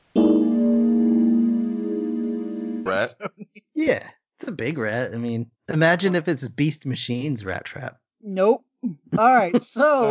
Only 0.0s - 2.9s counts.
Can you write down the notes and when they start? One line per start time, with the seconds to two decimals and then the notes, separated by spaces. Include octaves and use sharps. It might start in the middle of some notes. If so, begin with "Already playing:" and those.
0.16 G#3 A#3 D#4 E4 G#4 D5